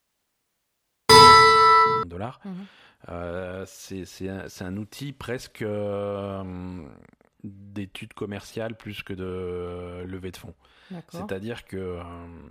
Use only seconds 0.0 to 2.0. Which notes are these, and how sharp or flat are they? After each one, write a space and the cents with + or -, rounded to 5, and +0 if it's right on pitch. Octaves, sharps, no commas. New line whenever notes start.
A4 +5 B5 +0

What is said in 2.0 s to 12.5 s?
de dollars, Mhm. euh, c'est un, outil presque euh, d'étude commerciale plus que de levée de fonds. C'est-à-dire que,